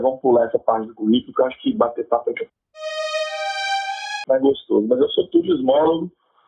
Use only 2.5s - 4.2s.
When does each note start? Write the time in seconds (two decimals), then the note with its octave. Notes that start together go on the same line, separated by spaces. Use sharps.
2.73 D#5
3.23 G5
3.83 G#5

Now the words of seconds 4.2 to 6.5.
mais gostoso. Mas eu sou turismólogo